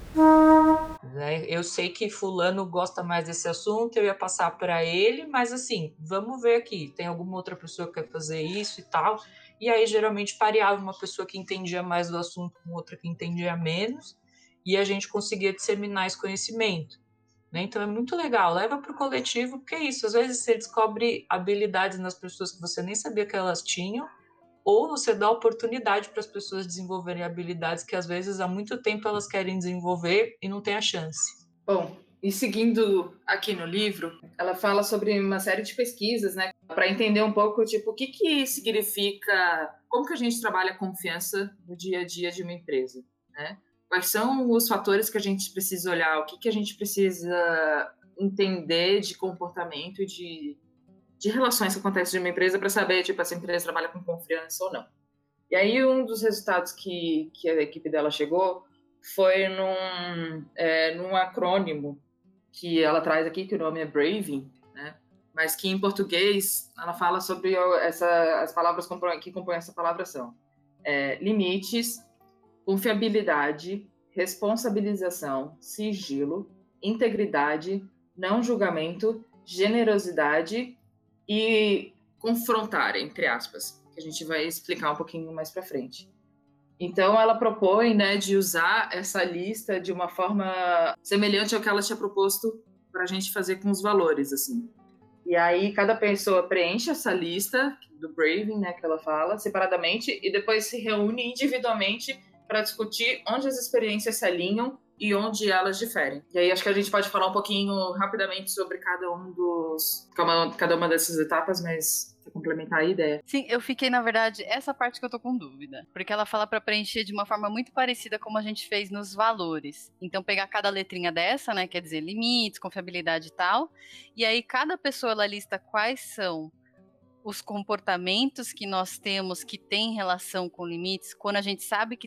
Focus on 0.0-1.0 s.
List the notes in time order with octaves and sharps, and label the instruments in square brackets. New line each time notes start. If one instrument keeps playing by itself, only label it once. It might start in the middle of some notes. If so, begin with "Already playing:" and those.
[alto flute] D#4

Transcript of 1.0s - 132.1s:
Né? Eu sei que fulano gosta mais desse assunto, eu ia passar para ele, mas assim, vamos ver aqui, tem alguma outra pessoa que quer fazer isso e tal. E aí geralmente pareava uma pessoa que entendia mais do assunto com outra que entendia menos, e a gente conseguia disseminar esse conhecimento. Né? Então é muito legal, leva para o coletivo, porque é isso, às vezes você descobre habilidades nas pessoas que você nem sabia que elas tinham, ou você dá oportunidade para as pessoas desenvolverem habilidades que às vezes há muito tempo elas querem desenvolver e não tem a chance. Bom, e seguindo aqui no livro, ela fala sobre uma série de pesquisas, né, para entender um pouco tipo o que que significa, como que a gente trabalha a confiança no dia a dia de uma empresa, né? Quais são os fatores que a gente precisa olhar, o que que a gente precisa entender de comportamento e de de relações que acontecem de uma empresa para saber, tipo, essa empresa trabalha com confiança ou não. E aí, um dos resultados que, que a equipe dela chegou foi num, é, num acrônimo que ela traz aqui, que o nome é Braving, né? Mas que em português ela fala sobre essa, as palavras que compõem essa palavra são é, limites, confiabilidade, responsabilização, sigilo, integridade, não julgamento, generosidade e confrontar, entre aspas, que a gente vai explicar um pouquinho mais para frente. Então, ela propõe né, de usar essa lista de uma forma semelhante ao que ela tinha proposto para a gente fazer com os valores, assim. E aí, cada pessoa preenche essa lista do Braving, né, que ela fala, separadamente, e depois se reúne individualmente para discutir onde as experiências se alinham e onde elas diferem. E aí acho que a gente pode falar um pouquinho rapidamente sobre cada um dos cada uma dessas etapas, mas complementar a ideia. Sim, eu fiquei na verdade essa parte que eu tô com dúvida, porque ela fala para preencher de uma forma muito parecida como a gente fez nos valores. Então pegar cada letrinha dessa, né, quer dizer, limites, confiabilidade e tal, e aí cada pessoa ela lista quais são os comportamentos que nós temos que têm relação com limites, quando a gente sabe que